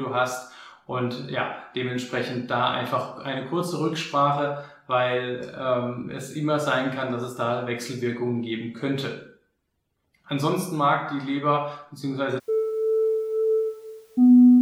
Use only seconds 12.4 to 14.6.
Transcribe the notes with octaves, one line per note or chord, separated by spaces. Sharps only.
A4
B3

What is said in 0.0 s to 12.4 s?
du hast und ja, dementsprechend da einfach eine kurze Rücksprache weil ähm, es immer sein kann, dass es da Wechselwirkungen geben könnte. Ansonsten mag die Leber bzw.